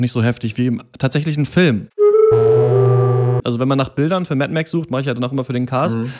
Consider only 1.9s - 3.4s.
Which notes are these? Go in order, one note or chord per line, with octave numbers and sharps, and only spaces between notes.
G#4
A4
A#2
B2
G4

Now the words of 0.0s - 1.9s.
nicht so heftig wie im tatsächlichen Film.